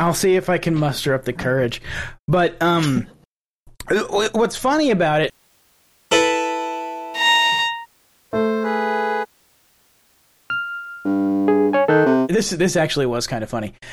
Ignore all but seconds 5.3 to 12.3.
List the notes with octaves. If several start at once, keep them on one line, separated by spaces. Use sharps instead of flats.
E4 A4 B4
A#5
A3 C5
G#4 B4
F6
G2
G#4
C#5 G#5
D#3 A4 F#6 G6
C3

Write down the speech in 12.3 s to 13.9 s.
This this actually was kind of funny.